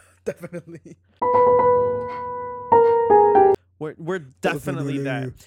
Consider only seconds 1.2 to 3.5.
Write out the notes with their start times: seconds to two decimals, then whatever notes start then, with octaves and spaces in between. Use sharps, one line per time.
1.21 B4 B5
1.34 B4 B5
1.46 B4 B5
1.59 B4 B5
2.72 A#4 A#5
3.10 G#4 G#5
3.35 G4 G5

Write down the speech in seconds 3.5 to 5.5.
We're we're definitely that.